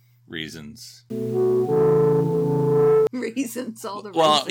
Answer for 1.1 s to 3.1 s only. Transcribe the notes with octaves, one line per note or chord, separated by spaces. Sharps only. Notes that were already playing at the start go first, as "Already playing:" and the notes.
Already playing: B2 A3
F#4
C#3 E3 A3 A4
C#3 E3 B3 A4